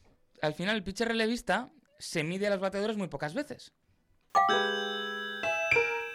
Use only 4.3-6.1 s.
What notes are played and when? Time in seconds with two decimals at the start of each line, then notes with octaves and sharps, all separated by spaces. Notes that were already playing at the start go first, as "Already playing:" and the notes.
4.35 F5 G5 D6
4.49 G#3 G4 B4 E6 G6 G#6
5.43 E5 G#5 E7
5.71 A#4 D7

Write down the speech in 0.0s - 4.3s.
al final el pitcher relevista se mide a los bateadores muy pocas veces.